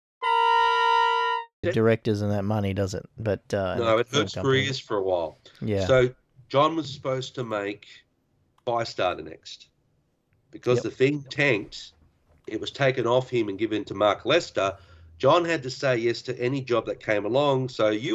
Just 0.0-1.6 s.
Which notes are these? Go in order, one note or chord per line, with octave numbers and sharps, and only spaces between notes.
A#4 A#5 B5